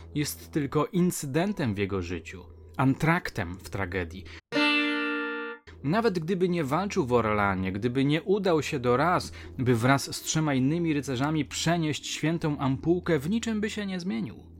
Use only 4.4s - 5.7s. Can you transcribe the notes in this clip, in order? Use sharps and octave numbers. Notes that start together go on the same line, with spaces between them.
A#3 D4